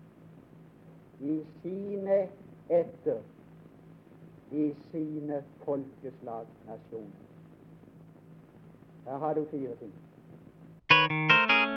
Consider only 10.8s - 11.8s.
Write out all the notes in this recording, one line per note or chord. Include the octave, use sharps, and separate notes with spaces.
D#3 B4 C#5
D#3
A3 A#4 C5
C#4 G#4 A#4